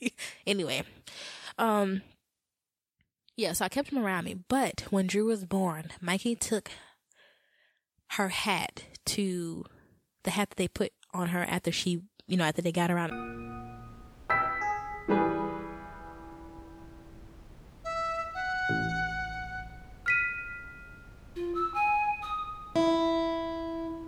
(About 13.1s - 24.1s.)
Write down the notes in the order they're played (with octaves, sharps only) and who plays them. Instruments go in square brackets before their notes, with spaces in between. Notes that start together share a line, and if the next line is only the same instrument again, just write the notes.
[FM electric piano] A#2 F#5 D#6
[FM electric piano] G5 [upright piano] E6 B6
[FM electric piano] G#4
[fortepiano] E3 G3 G#4 B4
[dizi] E5
F#5
[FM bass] A1
[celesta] F6 B6 D#7
[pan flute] F4
E6
G#5
D#6
[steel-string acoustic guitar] E4